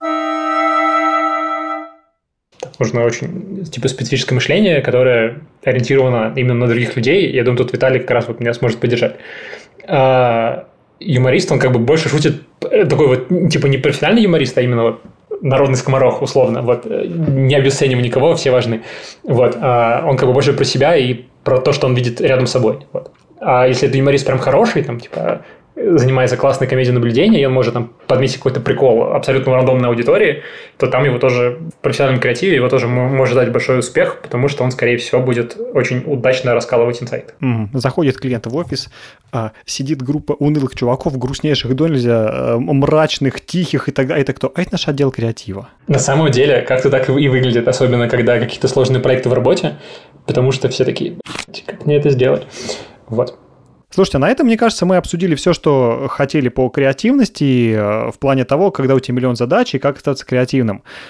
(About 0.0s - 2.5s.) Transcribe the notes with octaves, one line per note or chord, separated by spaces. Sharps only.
D#4 E5 G5 E6